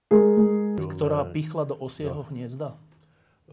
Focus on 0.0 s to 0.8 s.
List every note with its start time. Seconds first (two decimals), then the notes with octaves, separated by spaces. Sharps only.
0.11 G#3 G#4 A#4
0.37 G#3